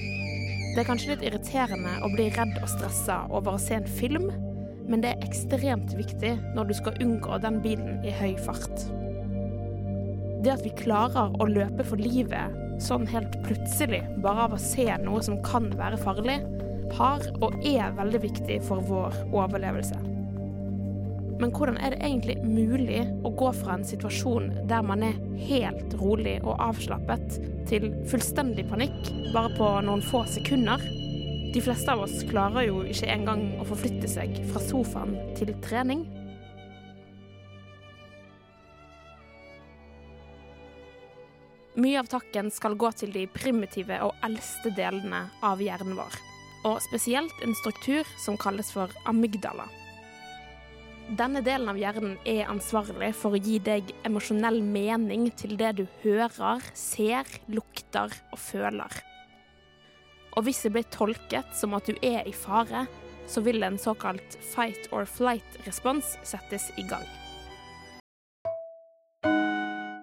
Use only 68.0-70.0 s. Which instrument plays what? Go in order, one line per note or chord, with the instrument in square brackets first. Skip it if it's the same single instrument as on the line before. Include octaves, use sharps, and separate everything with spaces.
[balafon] E5
[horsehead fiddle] G#3 F#5 [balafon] D#4 D#5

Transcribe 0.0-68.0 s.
Det er kanskje litt irriterende å bli redd og stressa over å se en film, men det er ekstremt viktig når du skal unngå den bilen i høy fart. Det at vi klarer å løpe for livet sånn helt plutselig bare av å se noe som kan være farlig, har og er veldig viktig for vår overlevelse. Men hvordan er det egentlig mulig å gå fra en situasjon der man er helt rolig og avslappet, til fullstendig panikk bare på noen få sekunder? De fleste av oss klarer jo ikke engang å forflytte seg fra sofaen til trening. Mye av takken skal gå til de primitive og eldste delene av hjernen vår, og spesielt en struktur som kalles for amygdala. Denne delen av hjernen er ansvarlig for å gi deg emosjonell mening til det du hører, ser, lukter og føler. Og hvis det blir tolket som at du er i fare, så vil en såkalt fight or flight-respons settes i gang.